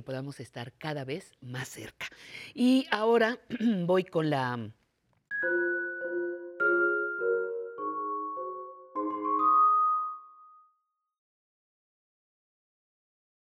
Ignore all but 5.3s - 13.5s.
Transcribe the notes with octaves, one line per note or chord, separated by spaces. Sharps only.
G#6
F4 C5 F#6
F4 C5
F4 G#4 C#5 F6
F#4 A#4 C#5
D#4 G#4 C5 C#6
F#4 C5
D#4 G#4 C5 C6
C6
C#6
D#6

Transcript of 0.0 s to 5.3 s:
podamos estar cada vez más cerca. Y ahora voy con la